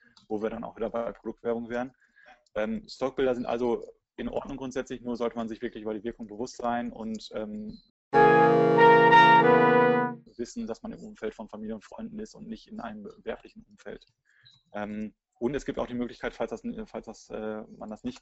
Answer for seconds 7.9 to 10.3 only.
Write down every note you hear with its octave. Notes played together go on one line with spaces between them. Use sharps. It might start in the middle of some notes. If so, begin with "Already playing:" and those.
C#3 E3 A#3 G#4 G#5
A#4 A#5
A#4 A#5
B3 B4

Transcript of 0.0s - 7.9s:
wo wir dann auch wieder bei Produktwerbung wären. Ähm, Stockbilder sind also in Ordnung grundsätzlich, nur sollte man sich wirklich über die Wirkung bewusst sein und ähm,